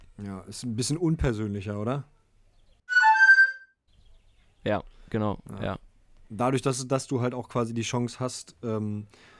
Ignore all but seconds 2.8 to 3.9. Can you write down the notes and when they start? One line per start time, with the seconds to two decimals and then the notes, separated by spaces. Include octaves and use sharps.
2.90 F#6
3.02 A5
3.14 G6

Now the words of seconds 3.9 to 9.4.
Ja, genau, Ja. ja. Dadurch, dass, dass du halt auch quasi die Chance hast, ähm,